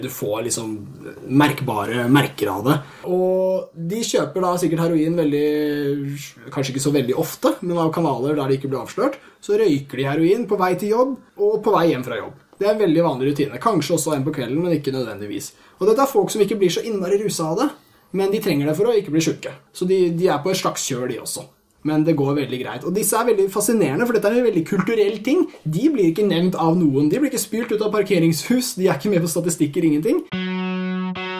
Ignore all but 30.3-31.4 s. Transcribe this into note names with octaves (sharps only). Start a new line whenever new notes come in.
F#3
F#3